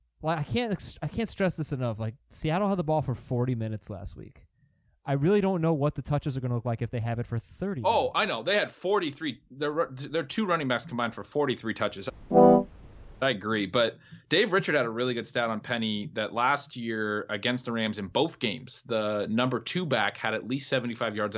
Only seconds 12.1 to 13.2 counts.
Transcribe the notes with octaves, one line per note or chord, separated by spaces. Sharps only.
E3 G3 B3